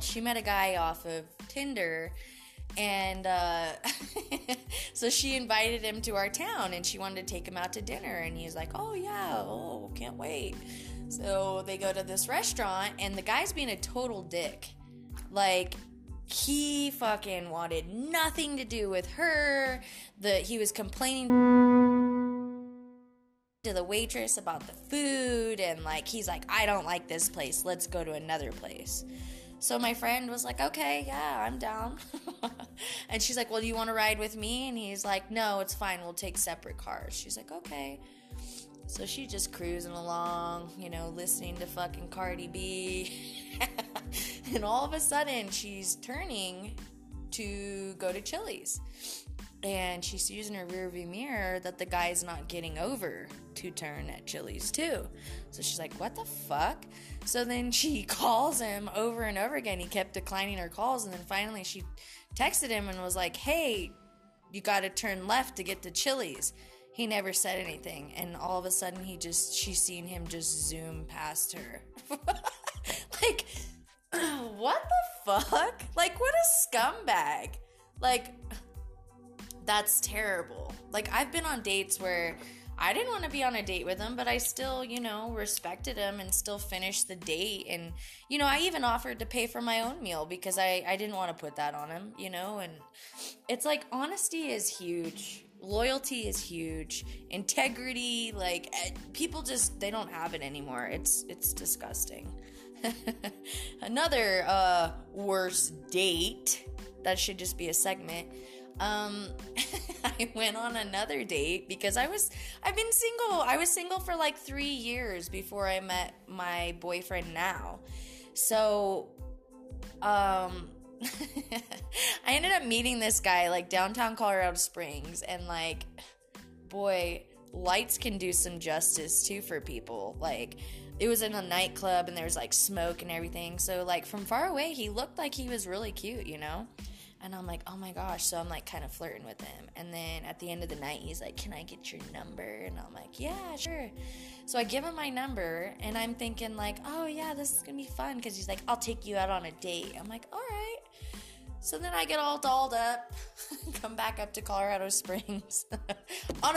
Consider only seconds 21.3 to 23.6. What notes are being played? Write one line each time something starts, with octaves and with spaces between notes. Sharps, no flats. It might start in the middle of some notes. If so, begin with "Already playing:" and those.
Already playing: B3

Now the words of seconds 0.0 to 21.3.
She met a guy off of Tinder and uh, so she invited him to our town and she wanted to take him out to dinner. And he's like oh yeah. Oh can't wait. So they go to this restaurant and the guy's being a total dick. Like he fucking wanted nothing to do with her. The he was complaining